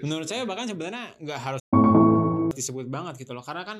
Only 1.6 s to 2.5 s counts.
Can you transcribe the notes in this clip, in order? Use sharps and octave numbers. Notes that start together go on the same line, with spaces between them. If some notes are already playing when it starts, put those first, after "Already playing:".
A2 C#6
C#6
E3 C#6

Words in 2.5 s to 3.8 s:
disebut banget gitu loh. Karena kan